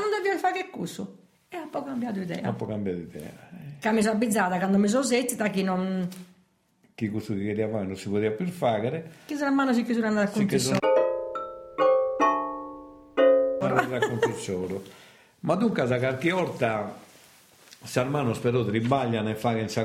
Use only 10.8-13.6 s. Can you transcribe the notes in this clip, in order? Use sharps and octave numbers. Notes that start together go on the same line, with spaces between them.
G#4 A4 C5 D#5 A5
F4 A#4 D5 D#5
E6
G4 A4 C5 C#5 G5 D6
D4 F#4 A#4 E5 A5 C#6
C#4 F#4 A4 C5 C#5 E5